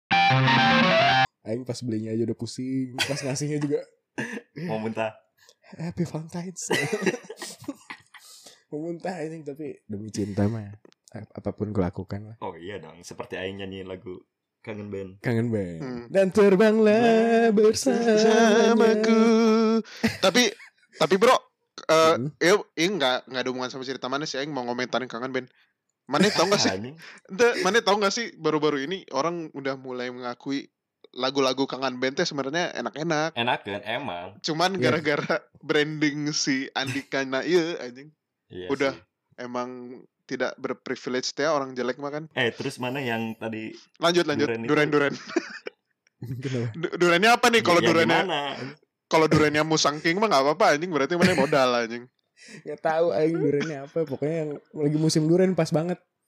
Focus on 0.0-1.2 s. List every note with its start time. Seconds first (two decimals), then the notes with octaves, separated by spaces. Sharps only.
0.12 F3 G5
0.30 C3
0.46 A#3 A#5
0.58 G5
0.65 E2
0.70 C5
0.82 F3 C#5
0.91 E5
0.99 C3 F5
1.08 G5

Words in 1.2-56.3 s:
Aing pas belinya aja udah pusing pas ngasihnya juga Mau muntah. Happy Valentine's mau muntah ini tapi demi cinta mah ap- apa pun kulakukan lah Oh iya dong, seperti aing nyanyi lagu Kangen Band. kangen banget Hmm. dan terbanglah bersamaku Samaku tapi tapi bro eh Hmm. eh ini nggak nggak ada hubungan sama cerita mana sih Aing mau ngomentarin kangen band mana tau gak sih mana tau gak sih baru-baru ini orang udah mulai mengakui lagu-lagu kangen band teh sebenarnya enak-enak Enak kan emang. cuman Iya. gara-gara branding si Andika na iya anjing Iya Udah. sih. emang tidak berprivilege teh orang jelek mah kan? Eh, terus mana yang tadi lanjut lanjut. Duren duren duren. Durennya apa nih kalau ya, durennya? kalau durennya Musang King mah nggak apa-apa anjing. Berarti mana modal anjing? Gak tahu aing durennya apa. Pokoknya yang lagi musim duren pas banget.